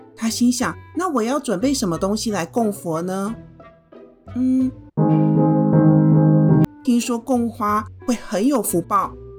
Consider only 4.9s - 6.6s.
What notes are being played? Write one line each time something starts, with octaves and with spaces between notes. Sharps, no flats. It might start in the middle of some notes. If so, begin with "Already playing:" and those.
D#3 G#3 C4
D#3 G#3 C4
D#3 G#3 C4
D#3 G#3 C4
C3 D#3